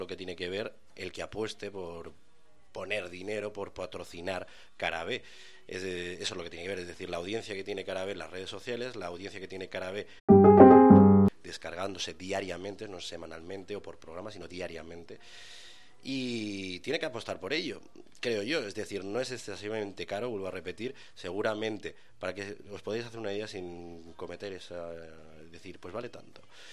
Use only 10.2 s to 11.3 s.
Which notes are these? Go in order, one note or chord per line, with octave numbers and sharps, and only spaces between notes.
G2 G4
G#4
C4 G4
G#4
G2